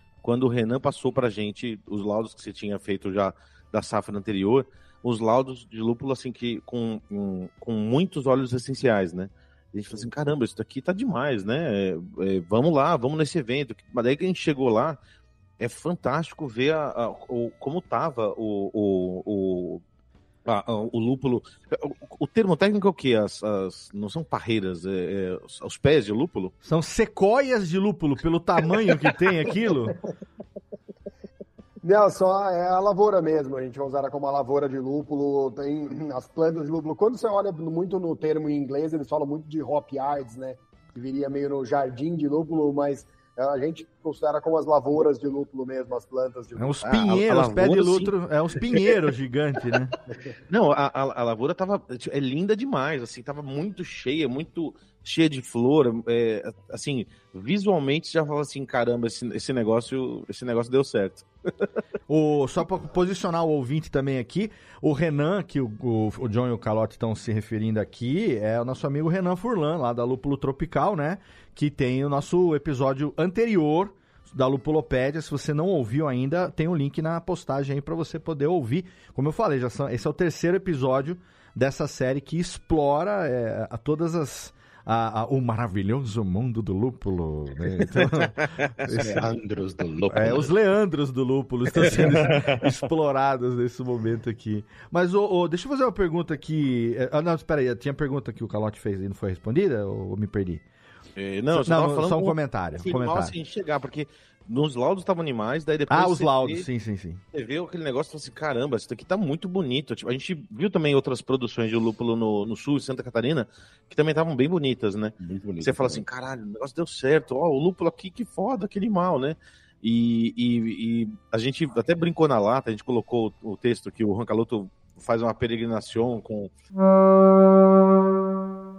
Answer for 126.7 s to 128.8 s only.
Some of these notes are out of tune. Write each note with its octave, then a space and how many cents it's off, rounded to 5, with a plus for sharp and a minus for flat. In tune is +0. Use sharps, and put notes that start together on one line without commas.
G3 -40